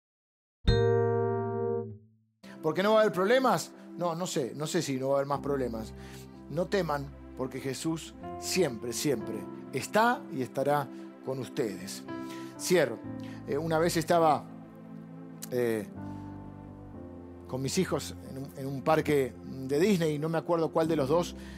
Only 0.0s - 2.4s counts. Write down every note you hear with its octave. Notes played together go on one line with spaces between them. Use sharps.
A2 A#3 G4 A#4